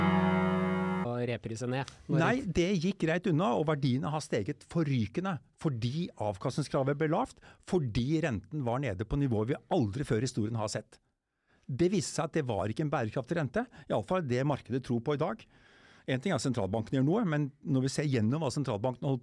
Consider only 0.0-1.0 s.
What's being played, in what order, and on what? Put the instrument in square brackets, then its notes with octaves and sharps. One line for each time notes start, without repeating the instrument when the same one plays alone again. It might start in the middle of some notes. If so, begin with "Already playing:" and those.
Already playing: [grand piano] F#2 E3 G3